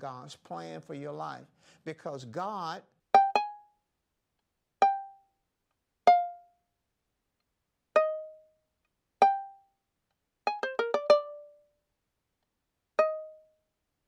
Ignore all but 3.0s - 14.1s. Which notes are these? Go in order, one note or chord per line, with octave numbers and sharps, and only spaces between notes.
G5
G#5
G5
F5
D#5
G5
G#5
C5
A#4
D5
D5
D#5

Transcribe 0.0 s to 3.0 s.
God's plan for your life because God